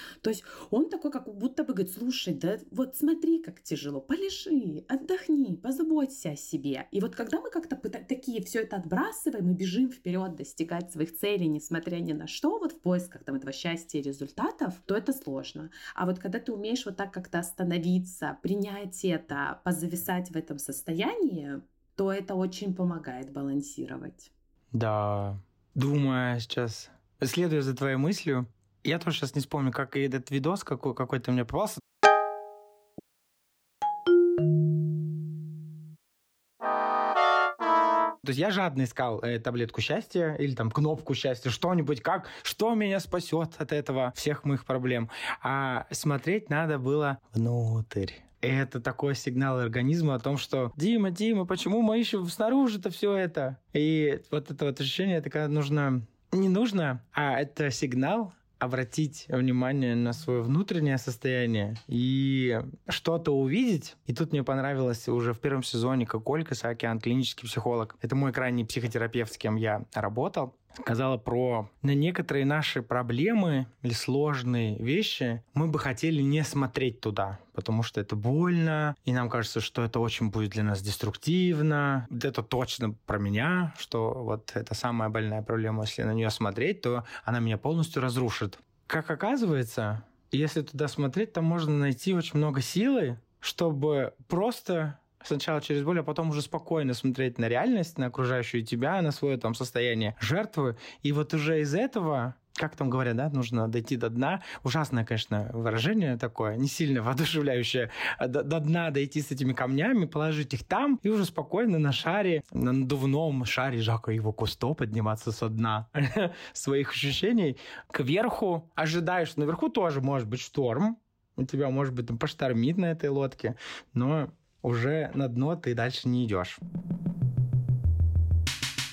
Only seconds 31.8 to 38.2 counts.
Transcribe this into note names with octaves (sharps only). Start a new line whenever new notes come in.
G#4 D#5 G5
G#5
F4
D#3
A3 B3 D#4 G4 D#5 G5
F#4 A4 D5 D#5 F5
A3 A#3 D#4 E4